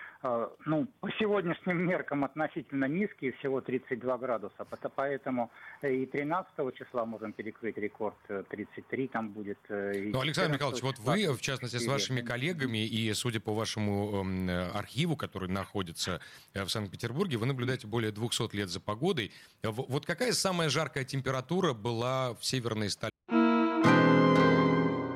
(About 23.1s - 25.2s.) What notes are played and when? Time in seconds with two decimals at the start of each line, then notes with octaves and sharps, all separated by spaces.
23.29 A#3 E4
23.84 B2 E3 G#3 C4 D4 G5 C6
24.35 F#2 G4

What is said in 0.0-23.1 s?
э, ну, по сегодняшним меркам относительно низкие, всего 32 градуса. Поэтому и 13 числа можем перекрыть рекорд, 33 там будет. Ну, Александр Михайлович, вот вы, в частности, с вашими коллегами и, судя по вашему э, архиву, который находится э, в Санкт-Петербурге, вы наблюдаете более 200 лет за погодой. Вот какая самая жаркая температура была в северной столице?